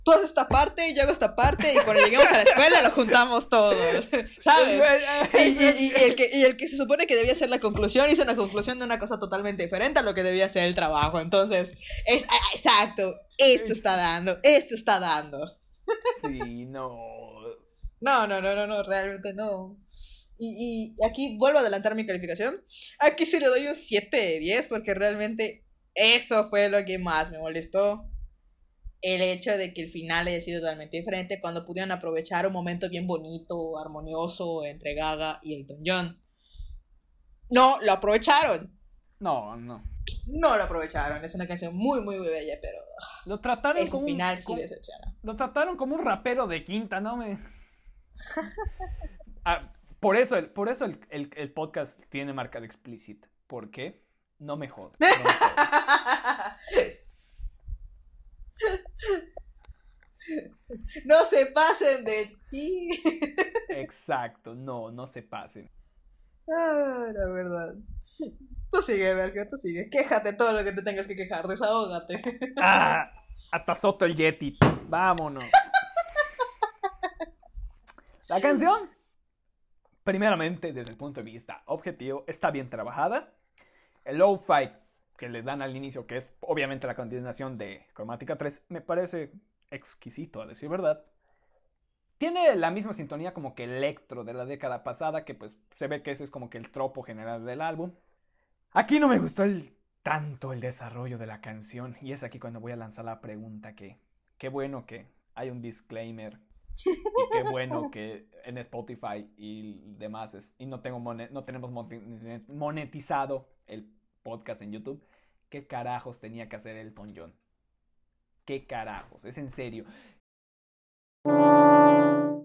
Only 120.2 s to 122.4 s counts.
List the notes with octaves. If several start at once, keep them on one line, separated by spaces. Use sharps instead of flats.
C#3 E3 D4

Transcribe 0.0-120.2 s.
tú haces esta parte, yo hago esta parte y cuando lleguemos a la escuela lo juntamos todos. ¿Sabes? Y, y- y el que, y el que se supone que debía ser la conclusión hizo una conclusión de una cosa totalmente diferente a lo que debía ser el trabajo. Entonces, es ah, exacto, esto está dando, esto está dando. Sí, no. No, no, no, no, no, realmente no. Y, y aquí vuelvo a adelantar mi calificación. Aquí sí le doy un 7 de 10 porque realmente eso fue lo que más me molestó. El hecho de que el final haya sido totalmente diferente cuando pudieron aprovechar un momento bien bonito, armonioso entre Gaga y Elton John. No, lo aprovecharon. No, no. No lo aprovecharon. Es una canción muy, muy, muy bella, pero Lo trataron como un- final sí decepciona. Lo trataron como un rapero de quinta, ¿no? Me... Ah, por eso, el, por eso el, el- el podcast tiene marca de explícita. ¿Por qué? No me jodas. no no se pasen de ti. Exacto, no, no se pasen. Ah, la verdad. Tú sigue, Verga, tú sigue. Quéjate todo lo que te tengas que quejar, desahógate. Ah, hasta Soto el Yeti. Vámonos. La canción, primeramente, desde el punto de vista objetivo, está bien trabajada. El low fi que le dan al inicio, que es obviamente la continuación de Cromática 3, me parece exquisito, a decir verdad. Tiene la misma sintonía como que Electro de la década pasada, que pues se ve que ese es como que el tropo general del álbum. Aquí no me gustó el, tanto el desarrollo de la canción, y es aquí cuando voy a lanzar la pregunta que qué bueno que hay un disclaimer y qué bueno que en Spotify y demás y no tengo no tenemos monetizado el podcast en YouTube. ¿Qué carajos tenía que hacer Elton John? ¿Qué carajos? Es en serio.